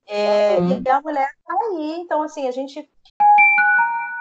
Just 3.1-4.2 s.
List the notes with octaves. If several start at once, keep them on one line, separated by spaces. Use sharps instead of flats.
G#5
D7
F#6
A#5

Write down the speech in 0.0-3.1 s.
É, uhum. E a mulher está aí. Então, assim, a gente.